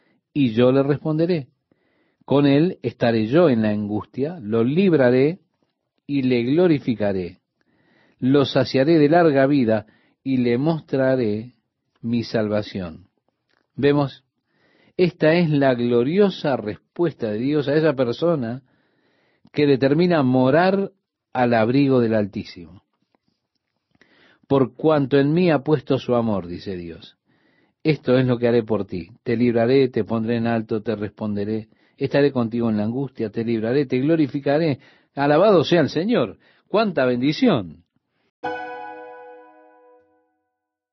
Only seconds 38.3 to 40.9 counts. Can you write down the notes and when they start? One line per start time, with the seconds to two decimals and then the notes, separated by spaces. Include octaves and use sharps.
38.43 D#4 B4 F#5 G#5 F#6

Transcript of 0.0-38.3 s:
y yo le responderé. Con él estaré yo en la angustia, lo libraré y le glorificaré. Lo saciaré de larga vida y le mostraré mi salvación. Vemos, esta es la gloriosa respuesta de Dios a esa persona que determina morar al abrigo del Altísimo. Por cuanto en mí ha puesto su amor, dice Dios. Esto es lo que haré por ti. Te libraré, te pondré en alto, te responderé. Estaré contigo en la angustia, te libraré, te glorificaré. Alabado sea el Señor. ¡Cuánta bendición!